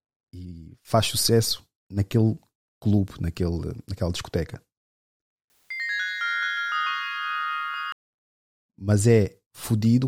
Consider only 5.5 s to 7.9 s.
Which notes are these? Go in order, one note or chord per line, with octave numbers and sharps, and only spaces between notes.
C7
A#6
G#6
F#6
F6
F#6
F6
D#6
C#6
D#6